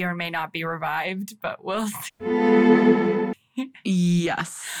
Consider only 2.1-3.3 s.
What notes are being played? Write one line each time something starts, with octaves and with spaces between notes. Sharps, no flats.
F3 G3 G#3 B3 F4 A4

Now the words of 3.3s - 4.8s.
see. Yes.